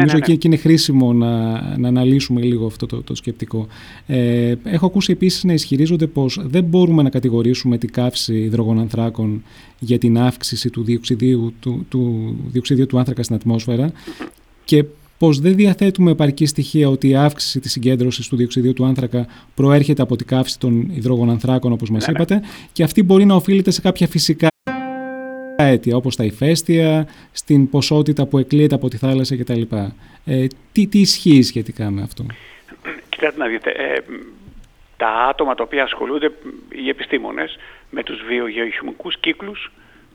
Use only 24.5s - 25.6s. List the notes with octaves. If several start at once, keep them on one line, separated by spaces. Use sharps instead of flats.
C4